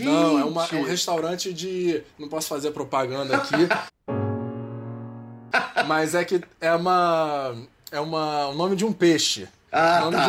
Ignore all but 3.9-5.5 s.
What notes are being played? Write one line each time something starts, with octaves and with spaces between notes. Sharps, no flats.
G#2 B2 A#3 C#4 G#4
A#2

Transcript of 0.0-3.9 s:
Não, é, uma- é um Gente. restaurante de. Não posso fazer propaganda aqui,